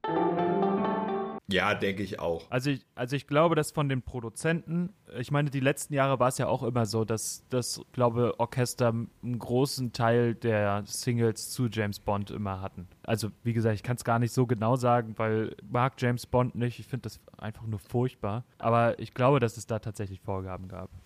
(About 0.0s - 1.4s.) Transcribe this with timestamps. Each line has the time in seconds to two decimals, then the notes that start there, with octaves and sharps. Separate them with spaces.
0.04 E3 A4
0.16 F3 G4
0.37 F3 A4
0.47 G3
0.62 G4
0.78 A3
0.84 A4
1.08 G4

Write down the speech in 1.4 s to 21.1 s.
Ja, denke ich auch. Also ich, also ich glaube, dass von den Produzenten, ich meine, die letzten Jahre war es ja auch immer so, dass das, glaube Orchester einen großen Teil der Singles zu James Bond immer hatten. Also wie gesagt, ich kann es gar nicht so genau sagen, weil mag James Bond nicht. Ich finde das einfach nur furchtbar. Aber ich glaube, dass es da tatsächlich Vorgaben gab.